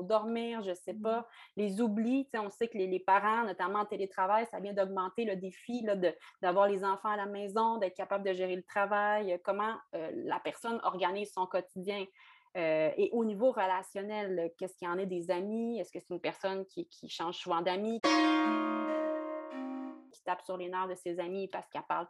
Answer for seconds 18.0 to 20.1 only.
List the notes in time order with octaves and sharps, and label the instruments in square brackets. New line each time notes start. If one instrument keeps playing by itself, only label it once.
[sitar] D#4 F4 C#5 [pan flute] F5
[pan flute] A3
D#5
C4